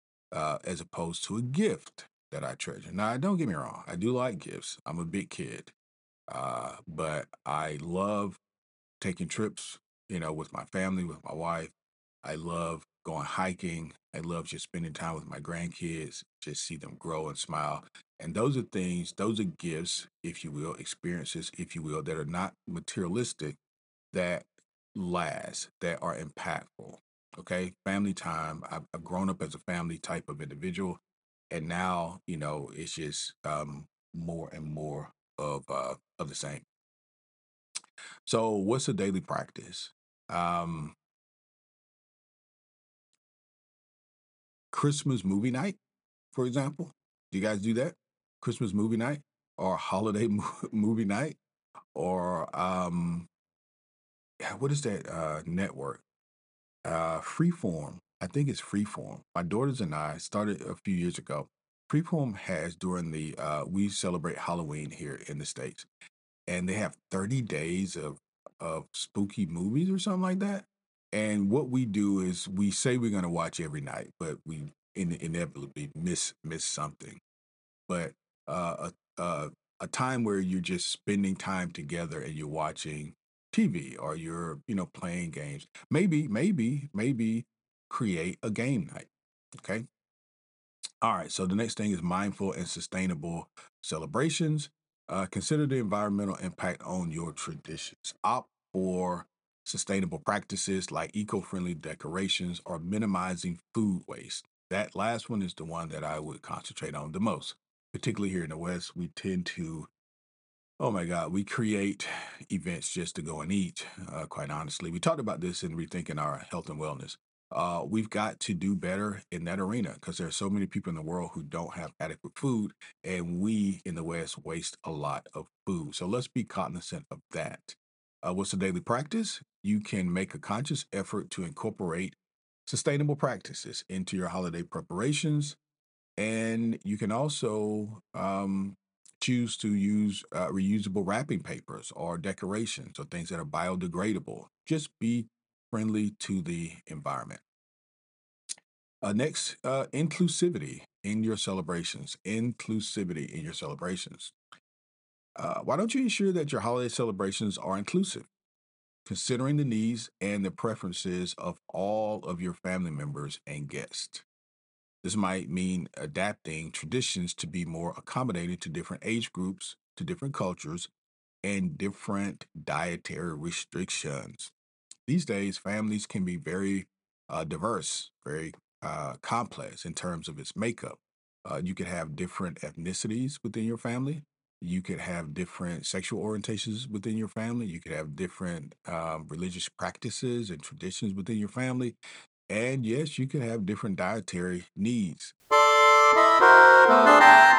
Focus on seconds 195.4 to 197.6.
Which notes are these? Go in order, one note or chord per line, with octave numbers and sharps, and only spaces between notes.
A4 D5 C6 D6
E4 D#5 E5 B5
F#4 A#4 C5
A3 B3 A4
D4 G#4 E5 A5 C6 F#6
G5 A5 A#5 C6